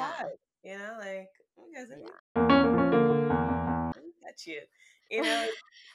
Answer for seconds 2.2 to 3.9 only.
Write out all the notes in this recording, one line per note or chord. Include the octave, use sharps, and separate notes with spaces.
E2 A#3
C#4
E2
A#3
F3 C#4
D3 A#3
D3
E2
E2
E2